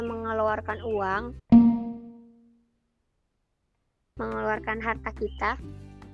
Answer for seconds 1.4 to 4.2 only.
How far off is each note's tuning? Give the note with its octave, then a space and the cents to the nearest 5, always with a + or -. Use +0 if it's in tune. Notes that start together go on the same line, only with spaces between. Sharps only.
A#3 +5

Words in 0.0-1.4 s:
mengeluarkan uang